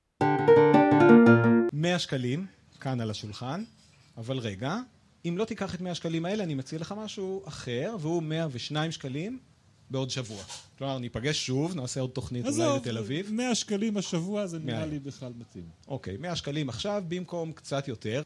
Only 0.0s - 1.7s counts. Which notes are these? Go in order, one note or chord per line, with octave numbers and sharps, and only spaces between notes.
D3 G4
D3
A#4
D3
D4 G4
D3
F4
A#3
A#2 F4
A#3